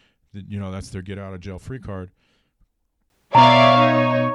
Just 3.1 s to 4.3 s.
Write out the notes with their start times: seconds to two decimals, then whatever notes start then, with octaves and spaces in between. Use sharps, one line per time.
3.35 B2 B3 C#5 D5 E5 F5 A#5
3.78 D#4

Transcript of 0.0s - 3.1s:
you know, that's their get out of jail free card,